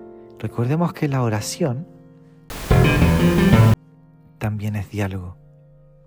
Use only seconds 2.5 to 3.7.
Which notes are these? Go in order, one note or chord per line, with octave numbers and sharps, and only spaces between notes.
E1
D3
E2
F3
G3
A2